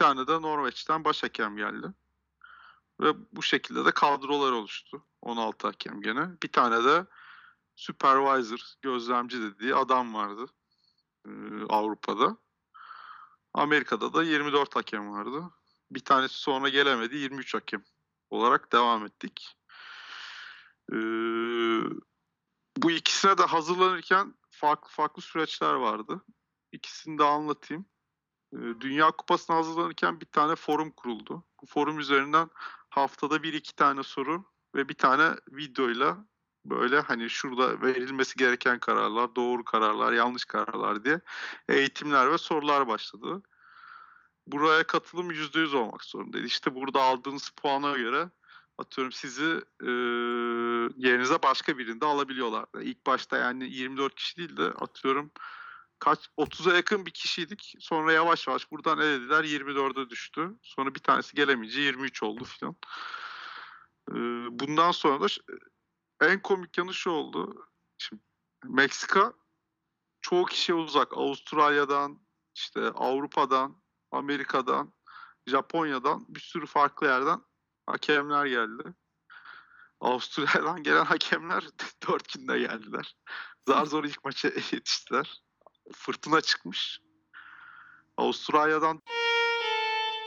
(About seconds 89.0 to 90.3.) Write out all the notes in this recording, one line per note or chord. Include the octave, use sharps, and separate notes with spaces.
A#4
A4